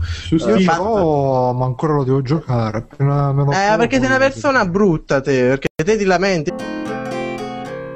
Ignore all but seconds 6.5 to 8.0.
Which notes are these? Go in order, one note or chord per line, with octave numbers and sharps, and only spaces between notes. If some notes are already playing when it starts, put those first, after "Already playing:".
Already playing: A#2 F#3 A3 C4
D#4 F4
C3 E3 A3 C4
F#4
F4 G4
F#4 G#4
C#3 F3 A#3